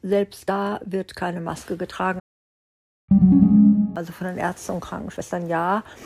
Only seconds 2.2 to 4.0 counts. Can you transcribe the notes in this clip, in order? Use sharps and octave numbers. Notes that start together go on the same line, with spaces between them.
G3
F#3
C#4
G#3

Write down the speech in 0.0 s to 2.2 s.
Selbst da wird keine Maske getragen.